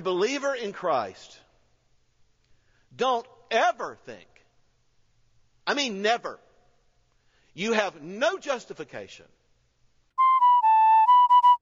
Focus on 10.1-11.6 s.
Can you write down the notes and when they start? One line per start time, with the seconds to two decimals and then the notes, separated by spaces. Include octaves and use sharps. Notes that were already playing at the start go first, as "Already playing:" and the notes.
10.18 C6
10.40 B5
10.62 A5
11.07 B5
11.29 B5
11.43 B5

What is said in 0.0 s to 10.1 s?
believer in Christ, don't ever think, I mean never, you have no justification